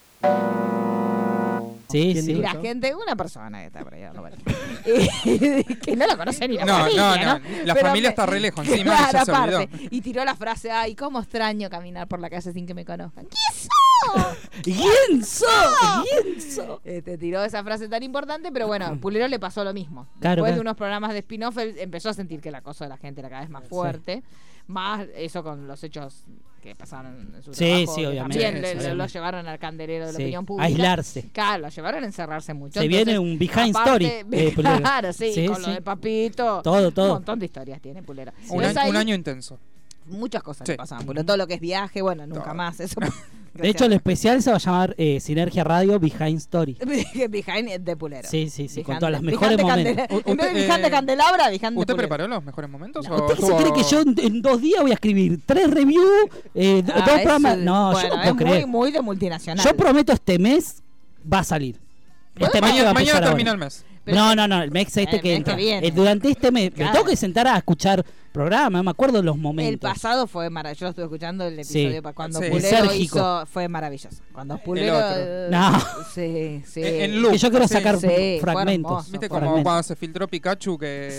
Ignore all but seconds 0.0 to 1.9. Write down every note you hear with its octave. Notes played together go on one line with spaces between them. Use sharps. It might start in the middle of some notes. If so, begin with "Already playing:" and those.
A#2 F#3 G#3 B3 D5 F#5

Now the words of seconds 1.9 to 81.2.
Sí, ¿Quién sí. Y la eso? gente, una persona que está por vueltas. Y- que no la conoce ni la No, familia, no, ¿no? no, la Pero familia me- está re lejos encima y Claro, ya se olvidó. aparte. Y tiró la frase, ay, cómo extraño caminar por la calle sin que me conozcan. ¿Quién sos? ¿Quién sos? Este, tiró esa frase tan importante, pero bueno, Pulero le pasó lo mismo. Claro, Después de unos programas de spin-off, él empezó a sentir que el acoso de la gente era cada vez más fuerte. Más eso con los hechos que pasaron en su Sí, trabajo. sí, obviamente, También le- sí, le- obviamente. lo llevaron al candelero de la Sí, opinión pública. aislarse. Claro, lo llevaron a encerrarse mucho. Se viene un behind story de Pulero. Claro, sí, Sí, con lo de Papito. Todo, todo. Un montón de historias tiene Pulero. Un, año, un ahí año intenso. Muchas cosas Sí. le pasaban. Pulero. Todo lo que es viaje, bueno, nunca Todo. más. Eso. De hecho, el especial se va a llamar eh, Sinergia Radio Behind Story. Behind de Pulero. Sí, sí, sí, con todos los mejores momentos. U- En vez de usted, Behind de eh, Candelabra, Behind de ¿Usted Pulero. preparó los mejores momentos? o ¿Usted se cree que yo en, en dos días voy a escribir tres reviews, eh, Ah, dos programas? No, bueno, yo no es puedo muy, creer. muy de multinacional. Yo prometo este mes va a salir. Este mes que va Mañana, a mañana termina ahora. el mes. Pero- no, no, no, el mes este El que mes que entra. viene. Eh, durante este mes Claro. me tengo que sentar a escuchar programas, me acuerdo los El momentos. pasado fue maravilloso. Yo lo estuve escuchando el Sí. episodio pa- cuando Sí. Pulero hizo. Fue maravilloso. Cuando Pulero. otro. eh, No. Sí, sí. En- en loop. que yo quiero Sí, sacar sí, fragmentos. hermoso. ¿Viste como fragmentos. cuando se filtró Pikachu que...